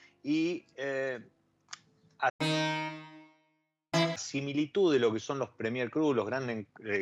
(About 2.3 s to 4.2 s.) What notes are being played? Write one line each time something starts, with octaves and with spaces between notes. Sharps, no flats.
D#3 D#4
E3 E4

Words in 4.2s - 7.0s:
similitud de lo que son los Premier Cru, los grandes, eh,